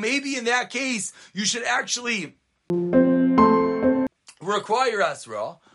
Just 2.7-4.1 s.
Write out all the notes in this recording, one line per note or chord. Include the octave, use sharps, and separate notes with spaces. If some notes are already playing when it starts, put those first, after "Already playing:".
Already playing: F3
C4
A3 C6
C4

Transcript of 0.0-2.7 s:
maybe in that case, you should actually